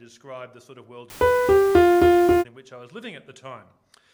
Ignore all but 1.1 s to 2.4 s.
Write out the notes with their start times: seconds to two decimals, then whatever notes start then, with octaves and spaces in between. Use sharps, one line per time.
1.21 B4
1.49 G4
1.75 F4
2.02 F4
2.29 F4